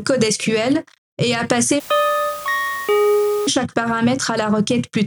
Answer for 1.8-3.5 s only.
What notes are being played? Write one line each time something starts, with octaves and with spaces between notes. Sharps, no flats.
D5 D#6
C#6 A#6
G#4